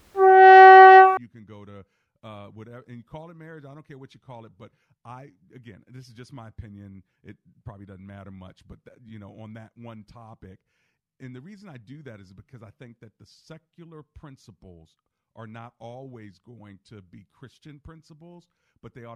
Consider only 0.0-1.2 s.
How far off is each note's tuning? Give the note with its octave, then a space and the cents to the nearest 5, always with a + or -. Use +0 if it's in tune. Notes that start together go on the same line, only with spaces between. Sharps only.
F#4 +40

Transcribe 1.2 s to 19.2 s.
you can go to uh, whatever, and you call it marriage. I don't care what you call it, but I, again, this is just my opinion. It probably doesn't matter much, but that, you know, on that one topic, and the reason I do that is because I think that the secular principles are not always going to be Christian principles, but they ought